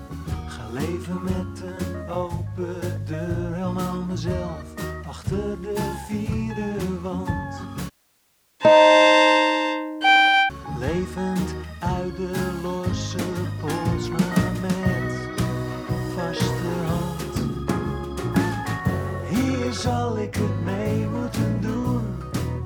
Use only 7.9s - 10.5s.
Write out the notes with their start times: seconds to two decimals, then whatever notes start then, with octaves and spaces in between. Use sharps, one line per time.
8.65 D#4 C5 A5 A#5
10.03 G5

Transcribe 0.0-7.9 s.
Ga leven met een open deur. Helemaal mezelf achter de vierde wand.